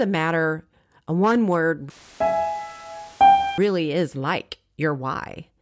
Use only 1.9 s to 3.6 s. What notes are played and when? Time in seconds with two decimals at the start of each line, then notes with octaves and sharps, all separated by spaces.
2.20 E5 G#5
3.21 G5